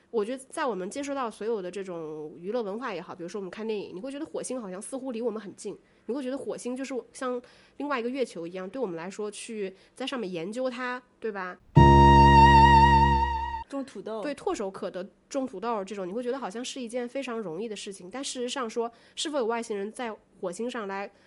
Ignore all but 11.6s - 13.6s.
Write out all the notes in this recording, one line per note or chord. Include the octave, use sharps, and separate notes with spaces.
C#2 A#5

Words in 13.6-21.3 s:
种土豆，对，唾手可得种土豆这种，你会觉得好像是一件非常容易的事情。但事实上说，是否有外星人在火星上来